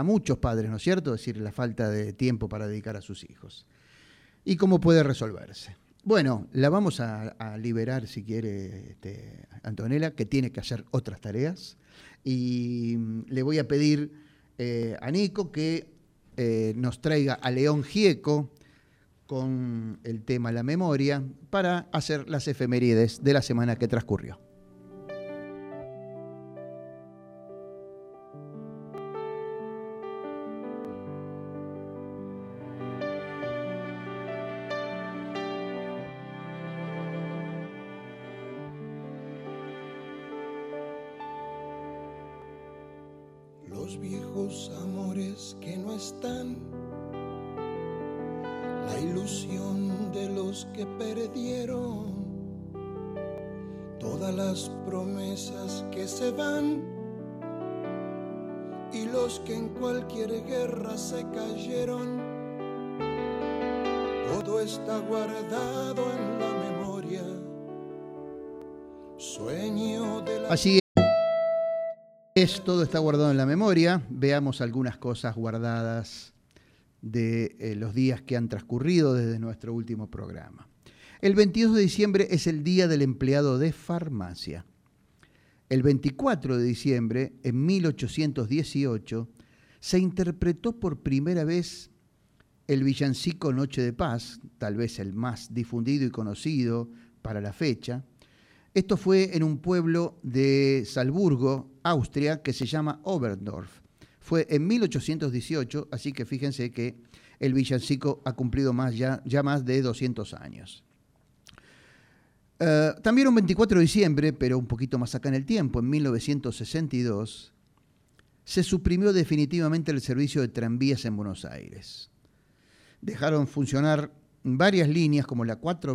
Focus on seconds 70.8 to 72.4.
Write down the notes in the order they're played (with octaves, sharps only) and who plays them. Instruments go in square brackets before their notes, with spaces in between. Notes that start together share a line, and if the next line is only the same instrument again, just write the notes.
[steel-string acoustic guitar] E5